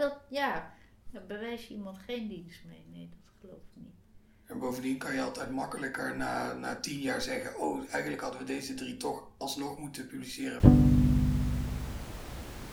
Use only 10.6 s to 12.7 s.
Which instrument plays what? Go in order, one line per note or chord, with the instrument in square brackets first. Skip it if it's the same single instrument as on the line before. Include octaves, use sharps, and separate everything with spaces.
[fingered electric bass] G1 C2 D3 B3